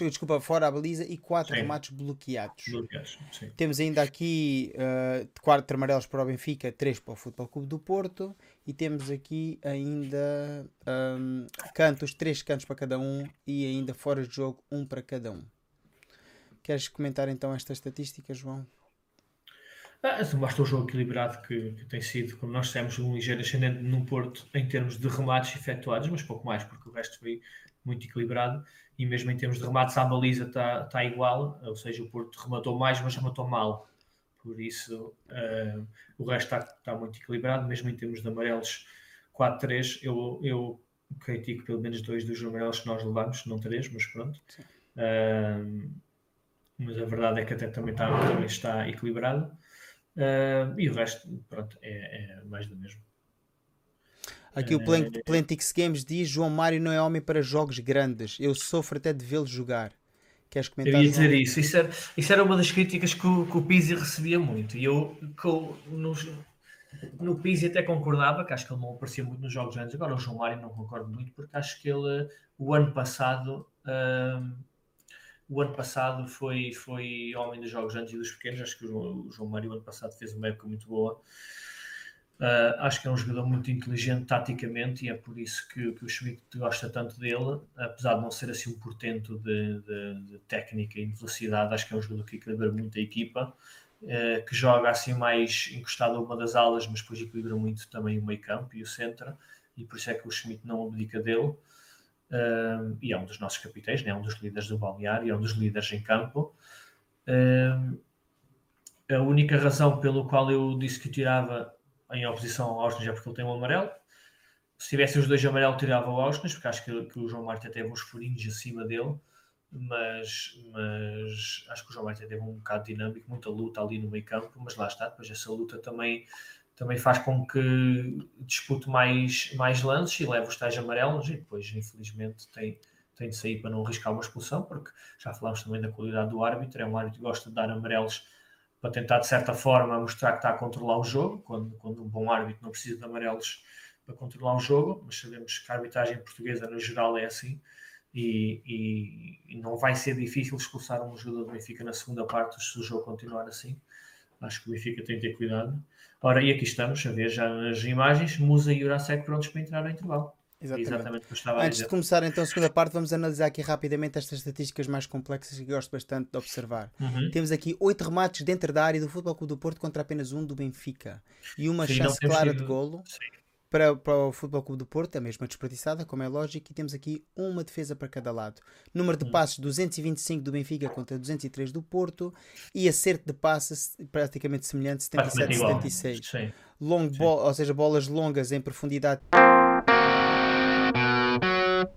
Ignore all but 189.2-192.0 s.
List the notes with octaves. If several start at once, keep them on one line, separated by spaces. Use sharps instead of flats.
F3 A#3 C4
A#3 C4 F#4
B2
F#3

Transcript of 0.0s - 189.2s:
Ah, desculpa, fora a baliza e 4 remates bloqueados. bloqueados Temos ainda aqui 4 uh, amarelos para o Benfica, 3 para o Futebol Clube do Porto e temos aqui ainda um, cantos, 3 cantos para cada um e ainda fora de jogo, 1 um para cada um. Queres comentar então esta estatística, João? Ah, basta o jogo equilibrado que, que, tem sido, como nós dissemos, um ligeiro ascendente no Porto em termos de remates efetuados, mas pouco mais, porque o resto foi muito equilibrado e mesmo em termos de remates à baliza está tá igual, ou seja, o Porto rematou mais, mas rematou mal. Por isso, uh, o resto está tá muito equilibrado, mesmo em termos de amarelos 4-3. Eu, eu critico pelo menos dois dos amarelos que nós levamos, não três, mas pronto. Uh, mas a verdade é que até também está, também está equilibrado. Uh, e o resto, pronto, é, é, mais do mesmo. Aqui o Plant, uh, Plantix Games diz: João Mário não é homem para jogos grandes. Eu sofro até de vê-lo jogar. Queres comentar? Eu ia dizer isso. Isso era, isso era uma das críticas que o, que o Pizzi recebia muito. E eu, que nos, no Pizzi até concordava, que acho que ele não aparecia muito nos jogos grandes. Agora o João Mário não concordo muito, porque acho que ele, o ano passado. Uh, o ano passado foi, foi homem dos jogos grandes e dos pequenos. Acho que o João, Mário, ano passado, fez uma época muito boa. Uh, acho que é um jogador muito inteligente taticamente e é por isso que, que o Schmidt gosta tanto dele, apesar de não ser assim um portento de, de, de técnica e de velocidade. Acho que é um jogador que equilibra muito a equipa, uh, que joga assim mais encostado a uma das alas, mas depois equilibra muito também o meio campo e o centro, e por isso é que o Schmidt não abdica dele e é um dos nossos capitães, né? é um dos líderes do balneário, é um dos líderes em campo. A única razão pelo qual eu disse que tirava em oposição ao Austin é porque ele tem um amarelo. Se tivesse os dois amarelos, tirava o Austin, porque acho que, que o João Marta teve uns furinhos acima dele, mas, mas acho que o João Marta teve um bocado dinâmico, muita luta ali no meio campo, mas lá está, depois essa luta também também faz com que dispute mais, mais lances e leve os tais amarelos e depois, infelizmente, tem, tem de sair para não arriscar uma expulsão, porque já falámos também da qualidade do árbitro, é um árbitro que gosta de dar amarelos para tentar, de certa forma, mostrar que está a controlar o jogo, quando, quando um bom árbitro não precisa de amarelos para controlar o jogo, mas sabemos que a arbitragem portuguesa, no geral, é assim, e, e, e não vai ser difícil expulsar um jogador do Benfica na segunda parte se o jogo continuar assim. Acho que o Benfica tem que ter cuidado. Ora, e aqui estamos a ver já nas imagens, Musa e Urasek prontos para entrar no intervalo. Exatamente. Exatamente Antes de começar então a segunda parte, vamos analisar aqui rapidamente estas estatísticas mais complexas que gosto bastante de observar. Uhum. Temos aqui oito remates dentro da área do Futebol Clube do Porto contra apenas um do Benfica e uma Sim, chance clara sido... de golo. Sim para, para o Futebol Clube do Porto, a mesma desperdiçada, como é lógico, e temos aqui uma defesa para cada lado. Número de hum. passos 225 do Benfica contra 203 do Porto e acerto de passes praticamente semelhante, 77-76 long ball, ou seja, bolas longas em profundidade